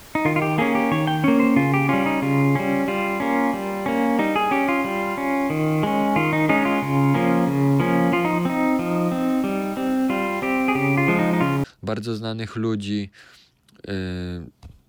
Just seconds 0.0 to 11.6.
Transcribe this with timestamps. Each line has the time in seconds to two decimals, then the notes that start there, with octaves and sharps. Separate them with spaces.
0.15 D#4
0.25 D#3 F4
0.36 F4
0.42 G4
0.58 A#3 C#4 G#4
0.75 G4
0.91 D#3 C#5
1.07 G5
1.24 A#3 C#4 C#5
1.40 C5
1.56 C#3 F4
1.74 G4
1.89 G3 C#4 F4
2.06 D#4
2.22 C#3 F4
2.55 G3 C#4
2.88 G3 F4
3.20 A#3 C#4
3.53 G3
3.86 A#3 C#4
4.19 G3 D#4
4.36 G#4
4.51 C#4 G4
4.68 F4
4.84 G3
5.18 C#4
5.50 D#3
5.83 G#3 C#4
6.16 D#3 F4
6.33 D#4
6.49 G#3 C#4 D#4
6.65 F4
6.82 C#3
7.14 F3 A#3 C#4
7.47 C#3
7.80 F3 A#3 C#4
8.13 F3 F4
8.25 D#4
8.45 C4 D#4
8.79 F3
9.12 C4
9.44 G3
9.77 C4
10.10 G3 F4
10.42 C4 G4
10.68 G#4
10.75 C#3 G4
10.97 F4
11.08 F3 G#3
11.19 D#4
11.33 D#4
11.41 C#3 F4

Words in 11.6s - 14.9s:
bardzo znanych ludzi. Y,